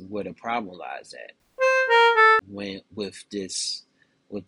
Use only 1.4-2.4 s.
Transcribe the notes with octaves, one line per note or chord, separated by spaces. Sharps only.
C5
A#4
A4